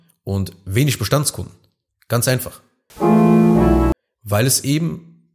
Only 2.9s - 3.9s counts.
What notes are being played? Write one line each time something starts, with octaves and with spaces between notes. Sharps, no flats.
E3 A3 F4 G#4 D5
B1 D4 E4 F#4 A5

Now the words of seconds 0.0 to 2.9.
und wenig Bestandskunden? Ganz einfach.